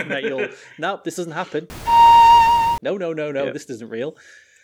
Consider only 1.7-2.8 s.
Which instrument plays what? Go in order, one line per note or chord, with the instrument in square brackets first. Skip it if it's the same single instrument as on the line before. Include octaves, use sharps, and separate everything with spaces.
[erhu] A#5